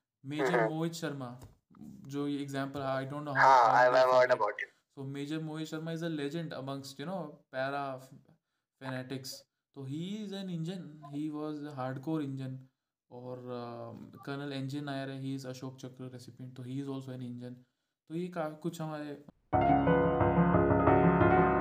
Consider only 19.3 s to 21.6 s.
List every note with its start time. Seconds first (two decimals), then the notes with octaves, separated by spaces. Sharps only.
19.53 C#2 F#5
19.61 F5
19.69 C#3 F#5
19.87 F3 B4
20.03 F3
20.20 C#2
20.36 F3
20.53 C#2 G#4
20.70 C#2
20.80 G#4
20.87 C#2 F#4
21.03 F3
21.21 C#2 F4
21.30 F#4
21.37 F3 F4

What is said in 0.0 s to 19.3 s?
major Mohit Sharma जो ये example I don't know how I have heard about it Major Mohit Sharma is a legend amongst you know para fanatics. So he is an engine. He was a hardcore engine. और colonel Anjan Nair है he is Ashok Chakra recipient तो he is also an engine तो ये का कुछ हमारे